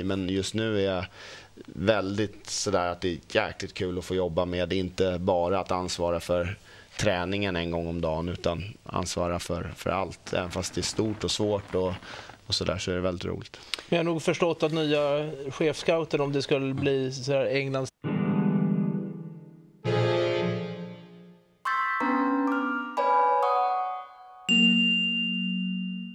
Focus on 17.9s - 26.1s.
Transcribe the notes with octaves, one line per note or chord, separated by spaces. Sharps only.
D3 E3 G3 G#3 B3 D4
F2 A#2 F3 A3 D4 G#4
C6 C#6 E6 G6 A6 B6
B3 C#4 D4 B4 A#5
D6 F6
B4 C#5 D5 G#5 B5
F#5 C#6 D#6
F#3 A#3 F7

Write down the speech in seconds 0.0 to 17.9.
Men just nu är jag väldigt sådär att det är jäkligt kul att få jobba med. Inte bara att ansvara för träningen en gång om dagen utan ansvara för, för allt. Även fast det är stort och svårt och, och så där så är det väldigt roligt. Men jag har nog förstått att nya chefscouten, om det skulle bli så här Englands